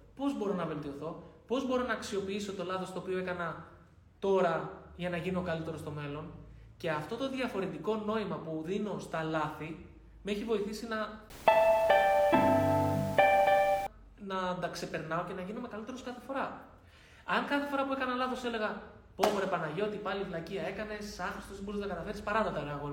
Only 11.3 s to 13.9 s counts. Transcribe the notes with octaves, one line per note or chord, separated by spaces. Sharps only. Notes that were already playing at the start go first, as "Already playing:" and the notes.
E5 A5
D5 G5
G2 D3 A3 C4 E4 E5 A5
D5 G5
D5 G5